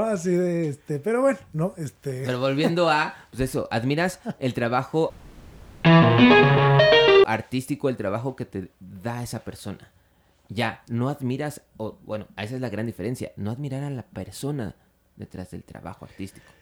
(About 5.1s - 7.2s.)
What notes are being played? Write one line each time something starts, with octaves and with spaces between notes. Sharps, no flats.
E3
A#2
B3
G#4
C#3
C#3
D#5
A#4
G4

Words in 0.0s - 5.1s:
Así de este, pero bueno, no, este, Pero volviendo a, pues eso, admiras el trabajo